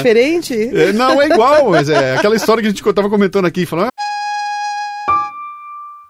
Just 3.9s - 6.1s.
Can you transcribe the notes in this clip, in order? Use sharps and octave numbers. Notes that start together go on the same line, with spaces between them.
G#5
D6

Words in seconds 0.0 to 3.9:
diferente? É, não, é igual, mas é aquela história que a gente estava comentando aqui, falando,